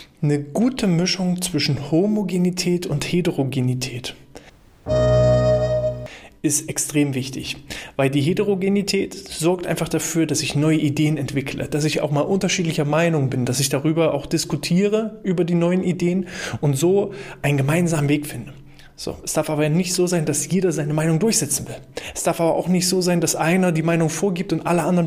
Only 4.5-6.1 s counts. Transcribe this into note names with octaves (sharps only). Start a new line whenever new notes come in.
B1 D#5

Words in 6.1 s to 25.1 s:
ist extrem wichtig, weil die Heterogenität sorgt einfach dafür, dass ich neue Ideen entwickle, dass ich auch mal unterschiedlicher Meinung bin, dass ich darüber auch diskutiere über die neuen Ideen und so einen gemeinsamen Weg finde. So, es darf aber nicht so sein, dass jeder seine Meinung durchsetzen will. Es darf aber auch nicht so sein, dass einer die Meinung vorgibt und alle anderen